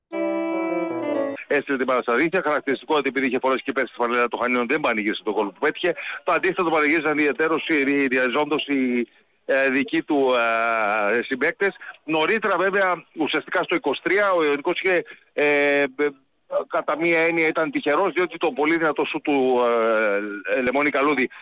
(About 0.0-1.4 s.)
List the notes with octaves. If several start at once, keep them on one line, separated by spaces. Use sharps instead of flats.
G3 E4
F#3
F3
B2 E4
D4
A2
C#4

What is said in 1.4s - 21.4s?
έστειλε την παρασταδίθια. Χαρακτηριστικό ότι επειδή είχε φορέσει και πέρσι στη φανέλα του Χανίων δεν πανηγύρισε τον γκολ που πέτυχε. Το αντίθετο πανηγύρισαν ιδιαίτερως οι διαζώντος οι ε, δικοί του ε, συμπαίκτες. Νωρίτερα βέβαια ουσιαστικά στο 23 ο Ιωνικός είχε ε, ε, κατά μία έννοια ήταν τυχερός διότι το πολύ δυνατό σου του ε, ε, Λεμόνι Καλούδη